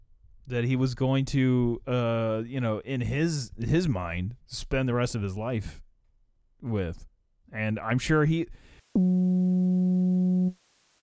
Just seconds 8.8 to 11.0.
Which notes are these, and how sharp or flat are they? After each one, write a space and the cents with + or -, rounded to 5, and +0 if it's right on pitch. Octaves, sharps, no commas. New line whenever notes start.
F#3 -25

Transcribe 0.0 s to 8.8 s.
that he was going to, uh, you know, in his his mind, spend the rest of his life with, and I'm sure he